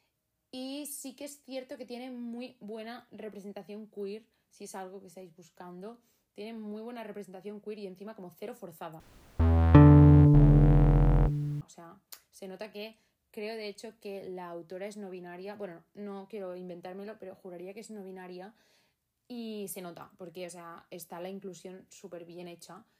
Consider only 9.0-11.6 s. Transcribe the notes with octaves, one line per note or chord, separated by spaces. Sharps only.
E2
D3
F1